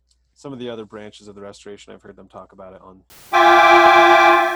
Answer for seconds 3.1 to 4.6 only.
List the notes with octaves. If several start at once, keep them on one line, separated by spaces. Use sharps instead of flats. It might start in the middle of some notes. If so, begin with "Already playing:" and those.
F4 E5 G5 G#5 D6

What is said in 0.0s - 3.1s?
some of the other branches of the restoration I've heard them talk about it on